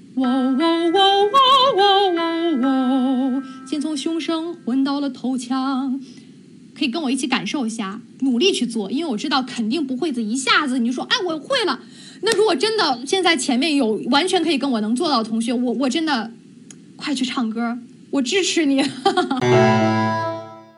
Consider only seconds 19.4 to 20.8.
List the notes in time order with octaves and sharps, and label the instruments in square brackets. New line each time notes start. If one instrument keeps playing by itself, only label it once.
[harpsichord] B2
[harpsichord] A2 [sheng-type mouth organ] E4
[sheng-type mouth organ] E4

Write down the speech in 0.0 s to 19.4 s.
喔喔喔喔喔喔喔，先从胸声混到了头腔。可以跟我一起感受一下，努力去做，因为我知道肯定不会子一下子你就说哎我会了。那如果真的现在前面有完全可以跟我能做到的同学，我我真的快去唱歌，我支持你。